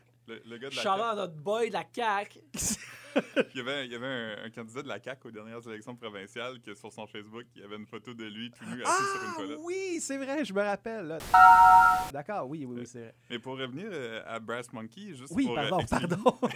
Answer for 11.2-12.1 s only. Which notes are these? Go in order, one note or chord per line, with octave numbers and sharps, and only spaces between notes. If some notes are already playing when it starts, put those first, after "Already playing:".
F#5 A#5 E6 F6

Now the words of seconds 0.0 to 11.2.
Le, le gars de la Shout out CAQ. à notre boy de la CAQ. Il y avait, il y avait un, un candidat de la CAQ aux dernières élections provinciales que sur son Facebook, il y avait une photo de lui tout nu assis sur une Ah toilette. oui, c'est vrai, je me rappelle.